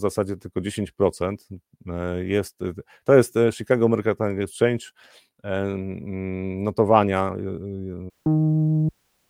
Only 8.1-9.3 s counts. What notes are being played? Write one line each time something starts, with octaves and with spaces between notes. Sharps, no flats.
D#3